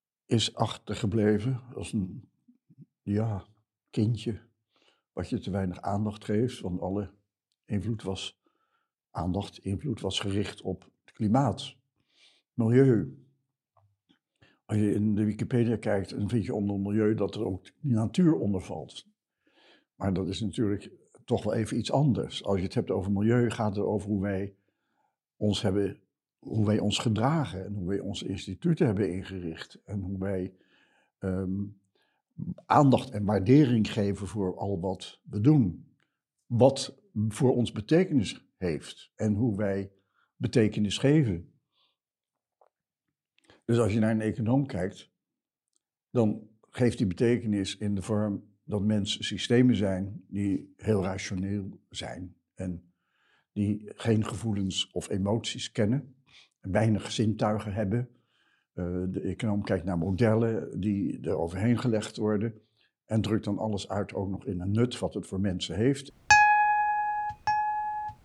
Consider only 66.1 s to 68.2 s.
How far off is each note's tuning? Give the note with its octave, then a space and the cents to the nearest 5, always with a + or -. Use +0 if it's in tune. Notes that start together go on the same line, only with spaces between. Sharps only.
G#5 +15
G#5 +30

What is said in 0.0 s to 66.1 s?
is achtergebleven als een ja, kindje wat je te weinig aandacht geeft, want alle invloed was, aandacht, invloed was gericht op het klimaat, milieu. Als je in de Wikipedia kijkt, dan vind je onder milieu dat er ook de natuur onder valt. Maar dat is natuurlijk toch wel even iets anders. Als je het hebt over milieu, gaat het over hoe wij ons hebben hoe wij ons gedragen en hoe wij onze instituten hebben ingericht en hoe wij ehm, aandacht en waardering geven voor al wat we doen. Wat voor ons betekenis heeft en hoe wij betekenis geven. Dus als je naar een econoom kijkt, dan geeft die betekenis in de vorm dat mensen systemen zijn die heel rationeel zijn en die geen gevoelens of emoties kennen weinig zintuigen hebben. Uh, de econoom kijkt naar modellen die er overheen gelegd worden. En drukt dan alles uit ook nog in een nut wat het voor mensen heeft.